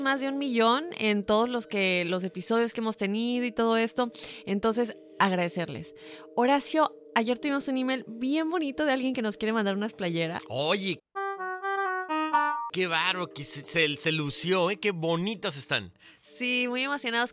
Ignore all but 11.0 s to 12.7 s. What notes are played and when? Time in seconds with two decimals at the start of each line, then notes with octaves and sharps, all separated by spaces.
11.16 G4
11.39 F#4
11.63 G4
11.77 G4
11.86 F#4
12.10 D#4
12.33 D4 A#5 D6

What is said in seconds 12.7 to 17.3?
qué baro, que se, se, se lució, ¿eh? Qué bonitas están. Sí, muy emocionados